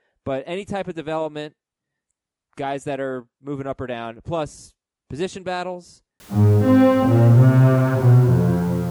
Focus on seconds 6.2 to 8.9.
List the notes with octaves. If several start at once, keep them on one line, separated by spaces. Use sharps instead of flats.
G#2
C4
A#2
C3
B2
F2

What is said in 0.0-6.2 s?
but any type of development, guys that are moving up or down, plus position battles,